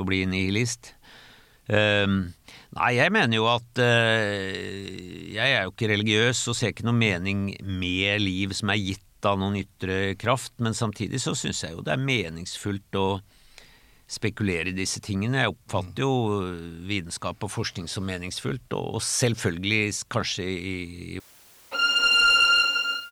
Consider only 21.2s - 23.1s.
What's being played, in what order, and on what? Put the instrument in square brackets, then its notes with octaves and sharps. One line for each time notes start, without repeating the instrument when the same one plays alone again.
[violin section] F6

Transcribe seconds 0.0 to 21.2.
å bli nihilist. Um, nei, jeg mener jo at uh, Jeg er jo ikke religiøs og ser ikke noe mening med liv som er gitt av noen ytre kraft, men samtidig så syns jeg jo det er meningsfullt å spekulere i disse tingene. Jeg oppfatter jo vitenskap og forskning som meningsfullt, og selvfølgelig kanskje i, i